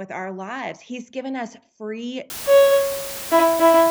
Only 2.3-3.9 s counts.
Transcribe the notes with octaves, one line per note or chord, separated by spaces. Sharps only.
C#5
E4
E4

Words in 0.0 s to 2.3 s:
with our lives. He's given us free